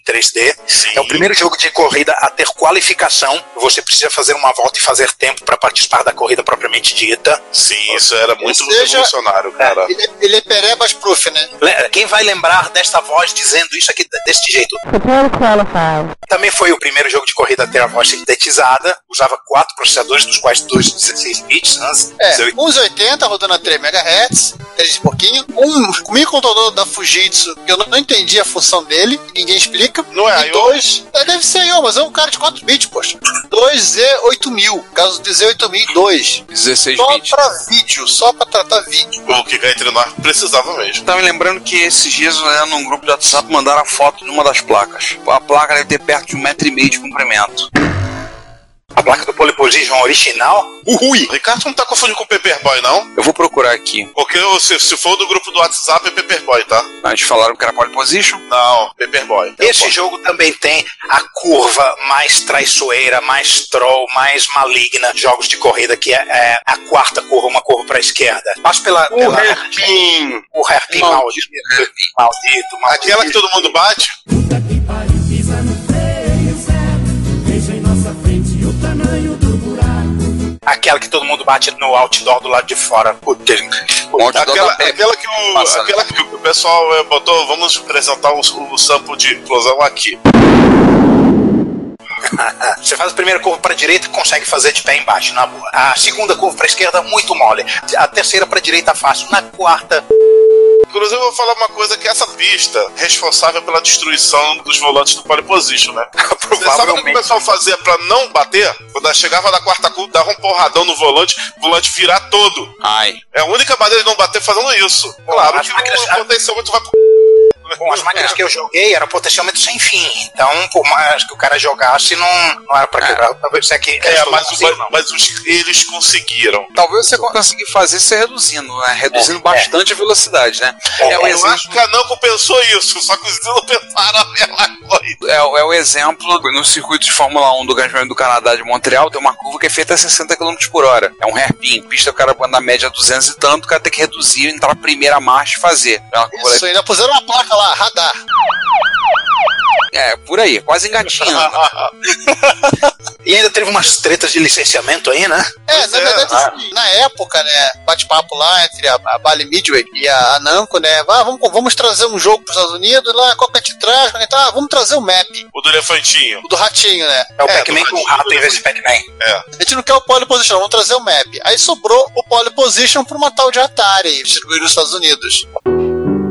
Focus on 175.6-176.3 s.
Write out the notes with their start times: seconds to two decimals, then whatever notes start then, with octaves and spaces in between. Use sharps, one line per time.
175.66 E2 F#4
176.04 D3 G3